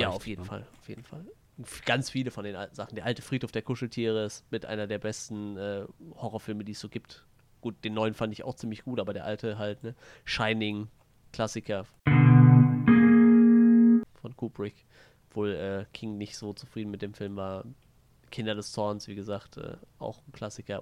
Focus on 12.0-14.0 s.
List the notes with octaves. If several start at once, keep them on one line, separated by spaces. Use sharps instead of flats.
B2 D3
A#3 G#4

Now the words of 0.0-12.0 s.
ja, auf jeden ne? Fall, auf jeden Fall. Ganz viele von den alten Sachen. Der alte Friedhof der Kuscheltiere ist mit einer der besten äh, Horrorfilme, die es so gibt. Gut, den neuen fand ich auch ziemlich gut, aber der alte halt, ne? Shining, Klassiker